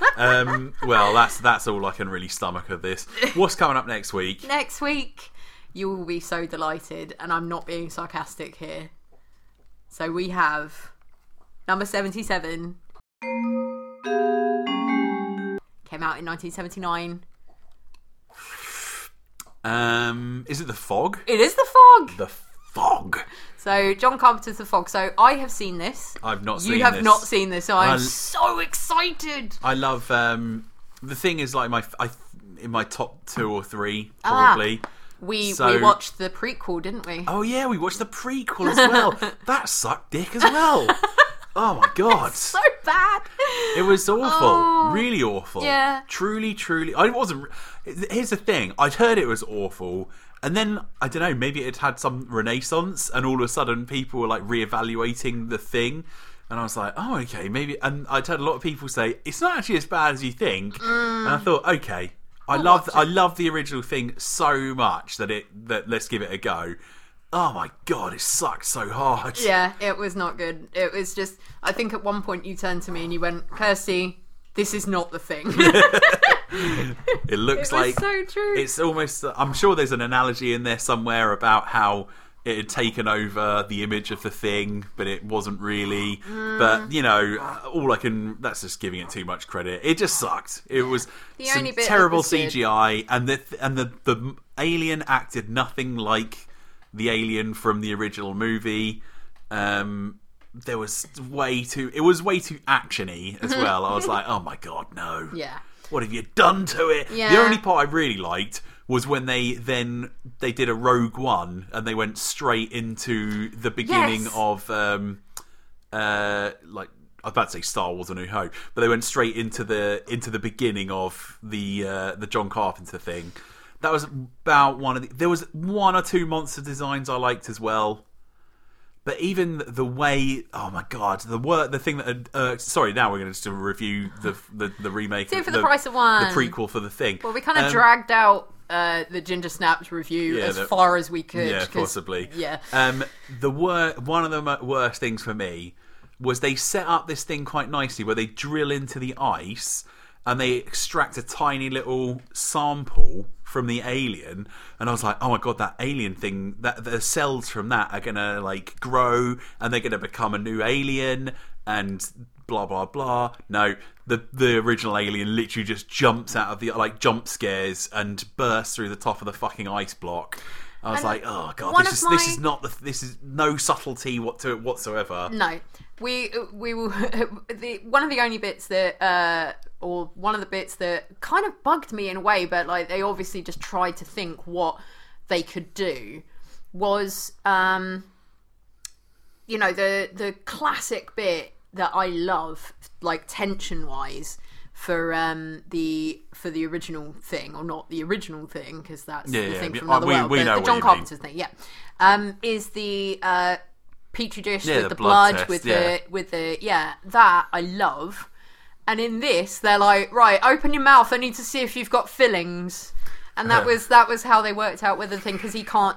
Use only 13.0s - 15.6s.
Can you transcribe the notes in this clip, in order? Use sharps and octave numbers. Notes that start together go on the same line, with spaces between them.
A#3 C5
D#6
B3 G4 G#4 F5
G3 A#3 C#4
G3 G#3 G4
G4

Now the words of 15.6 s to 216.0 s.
came out in 1979 Um, is it the fog? it is the fog The fog. so john carpenter's the fog so i have seen this I've not you have this. not seen this so i'm so excited I love um, the thing is like my I in my top two or three Ah. We So- we watched the prequel didn't we Oh yeah, we watched the prequel as well. that sucked dick as well. Oh my god. so bad It was awful, Oh. really awful. Yeah. truly, truly. I wasn't. Here's the thing: I'd heard it was awful, and then I don't know. Maybe it had some renaissance, and all of a sudden people were like reevaluating the thing, and I was like, oh, okay, maybe. And I'd heard a lot of people say it's not actually as bad as you think, and I mm. thought, okay. I love I love the original thing so much that it that let's give it a go. Oh my god, it sucked so hard. Yeah, it was not good. It was just, I think at one point you turned to me and you went, Kirsty, this is not the thing. It looks It like so true. It's almost. I'm sure there's an analogy in there somewhere about how it had taken over the image of the thing, but it wasn't really. Mm. But you know, all I can. That's just giving it too much credit. It just sucked. It was The some terrible CGI, and the and the the alien acted nothing like the alien from the original movie. Um, there was way too. It was way too actiony as well. I was like, oh my god, no. yeah. What have you done to it? Yeah. The only part I really liked was when they then they did a Rogue One and they went straight into the beginning Yes. of um uh like I was about to say Star Wars: A New Hope, but they went straight into the into the beginning of the uh, the John Carpenter thing. That was about one of the. There was one or two monster designs I liked as well, but even the way, oh my god, the work, the thing that, uh, sorry, now we're going to just review the the, the remake, Two for the price of one. the prequel for the thing. Well, we kind of Um, dragged out uh, the Ginger Snaps review Yeah, as the- far as we could. Yeah, possibly. Yeah. Um, the wor- one of the mo- worst things for me was they set up this thing quite nicely where they drill into the ice and they extract a tiny little sample from the alien and I was like oh my god that alien thing that the cells from that are gonna like grow and they're gonna become a new alien and blah blah blah no the the original alien literally just jumps out of the like jump scares and bursts through the top of the fucking ice block I was And like, oh god, this is this is not the this is no subtlety what to it whatsoever. No, we we will. The one of the only bits that, uh, or one of the bits that kind of bugged me in a way, but like they obviously just tried to think what they could do was, um, you know, the the classic bit that I love, like tension wise. For um the for the original thing or not the original thing because that's Yeah, the yeah, thing from Uh, another we- world we the John. Carpenter thing yeah um is the uh petri dish Yeah, with the the, blood blood, test, with the with the yeah that I love. And in this, they're like, right, open your mouth. I need to see if you've got fillings. And that was that was how they worked out with the thing because he can't